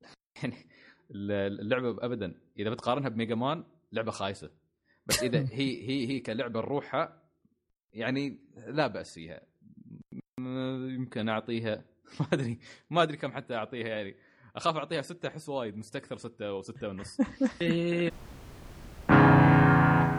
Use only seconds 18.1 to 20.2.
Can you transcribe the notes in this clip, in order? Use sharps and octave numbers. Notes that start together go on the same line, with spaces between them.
E2 G#2 C#3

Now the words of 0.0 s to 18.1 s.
يعني ال- اللعبة ابدا. إذا بتقارنها بميجا مان لعبة خايسة. بس إذا هي هي هي كلعبة لروحها يعني لا بأس فيها. يمكن أعطيها. ما أدري ما أدري كم حتى أعطيها يعني. أخاف أعطيها ستة أحس وايد مستكثر ستة أو ستة ونص.